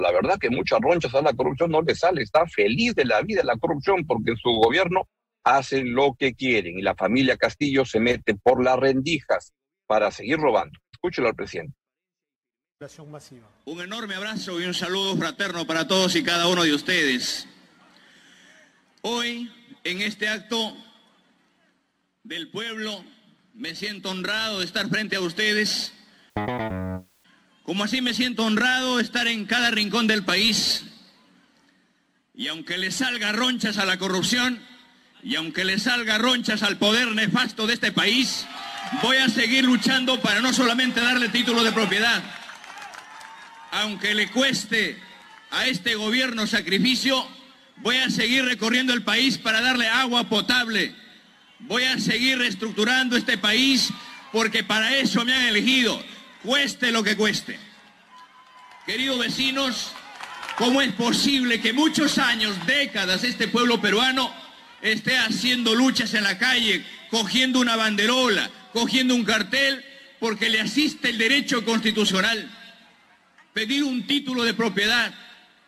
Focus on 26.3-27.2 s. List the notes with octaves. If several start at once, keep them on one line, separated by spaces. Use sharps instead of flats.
G#2
B2
A2
F#2